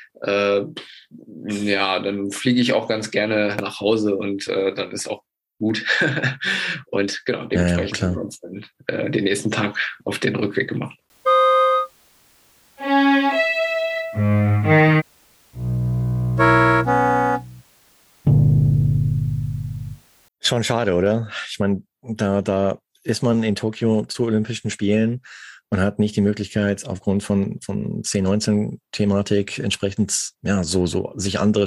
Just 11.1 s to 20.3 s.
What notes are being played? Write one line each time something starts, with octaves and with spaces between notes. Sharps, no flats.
C5 D#6
C#4
E5
G#2
D#3
B1
E4 A#4 C#5
B3 C#4
G1 A#2 D3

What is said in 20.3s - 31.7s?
Schon schade, oder? Ich meine, da, da ist man in Tokio zu Olympischen Spielen und hat nicht die Möglichkeit, aufgrund von, von C19-Thematik entsprechend, ja, so, so, sich andere